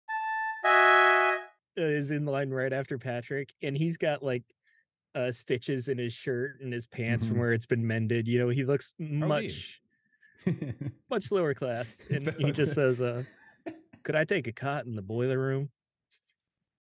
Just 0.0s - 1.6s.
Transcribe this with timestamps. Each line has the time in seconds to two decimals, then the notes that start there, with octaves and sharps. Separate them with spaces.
0.09 A5
0.64 F#4 D#5 E5 G#5